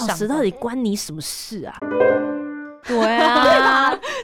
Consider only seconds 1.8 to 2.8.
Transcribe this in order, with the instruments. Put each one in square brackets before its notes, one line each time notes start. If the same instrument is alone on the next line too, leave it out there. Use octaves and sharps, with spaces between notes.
[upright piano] D4
B4
C5
D4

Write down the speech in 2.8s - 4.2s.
对啊，